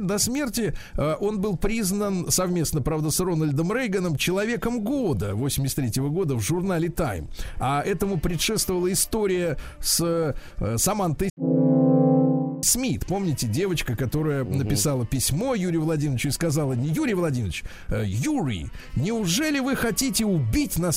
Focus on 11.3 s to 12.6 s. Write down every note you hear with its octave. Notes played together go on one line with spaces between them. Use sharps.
D3 E3 C4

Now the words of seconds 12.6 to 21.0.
Смит. Помните, девочка, которая угу. написала письмо Юрию Владимировичу и сказала, не Юрий Владимирович, э, Юрий, неужели вы хотите убить нас